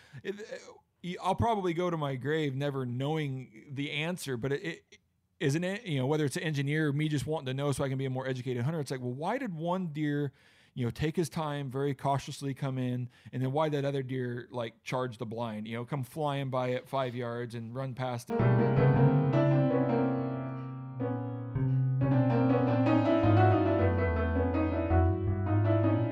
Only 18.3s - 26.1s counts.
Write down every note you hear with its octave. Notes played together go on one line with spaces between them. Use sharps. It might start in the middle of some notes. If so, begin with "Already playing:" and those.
Already playing: G#3 A#3
B2 G3 A3
C3 G#3 A#3
C#3 A3 B3
C3
C#3 A#3 C4
D3
C3
C#3 D4 E4
C4 D4
C3
B3 C#4
A#3 C4
B2
A#2 B3 C#4
C3
C3 C#4
B2 C4 D4
A#3 C4
B3 C#4
A#2 C4 D4
C#4 D#4
A2
D4 E4
G#2 D#4 F4
E4 F#4
G2 D#4 F4
D4 E4
F#2 A3 B3
A3 B3
E2
A3 B3
F2 B3 C#4
C#4 D#4
D4 E4
F2 E4 F#4
G2
G2
G#2 D#4 F4
D4 E4
C#4 D#4
A#2